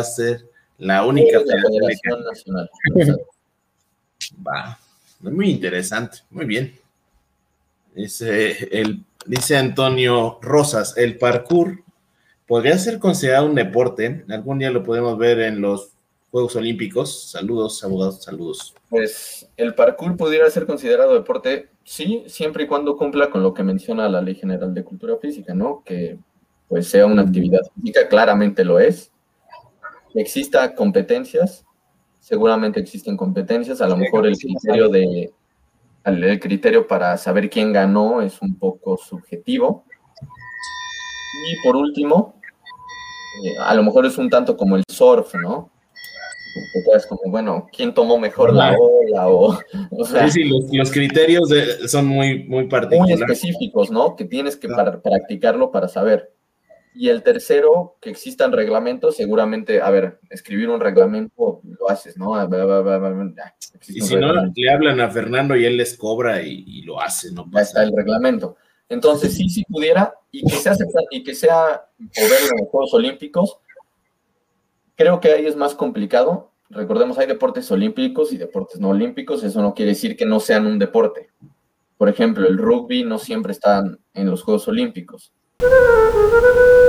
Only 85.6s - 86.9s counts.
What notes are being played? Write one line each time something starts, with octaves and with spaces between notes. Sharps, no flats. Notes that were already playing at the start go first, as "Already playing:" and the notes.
B4
C5
B4
A#4
A4
G#4
A#4
B4
B4